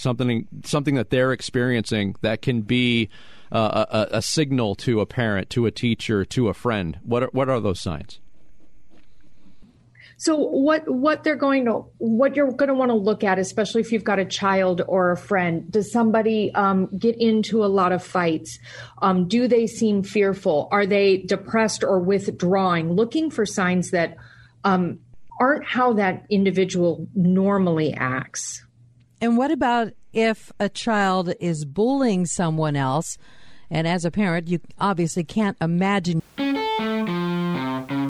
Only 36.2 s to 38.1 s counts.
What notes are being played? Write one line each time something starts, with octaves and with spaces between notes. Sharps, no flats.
C#4
A4
A3
F3
C3
C#3